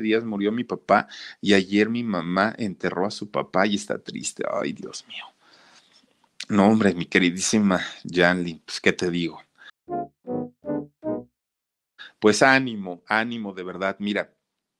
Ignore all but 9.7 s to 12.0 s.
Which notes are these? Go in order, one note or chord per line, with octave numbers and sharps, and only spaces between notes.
D2 D3 G#3 B3 F4
G#2 D#3 F#3 B3
D#2 D3 G#3 B3 D4
B1 A#2 G#3 B3 D#4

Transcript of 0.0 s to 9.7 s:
días murió mi papá y ayer mi mamá enterró a su papá y está triste. Ay, Dios mío. No, hombre, mi queridísima Janly, pues, ¿qué te digo?